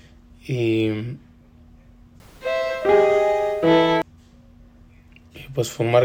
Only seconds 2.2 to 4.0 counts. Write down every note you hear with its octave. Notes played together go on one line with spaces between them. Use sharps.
C5 E5
G4 G#4 D#5
E3 E4 A4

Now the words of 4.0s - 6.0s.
Y pues fue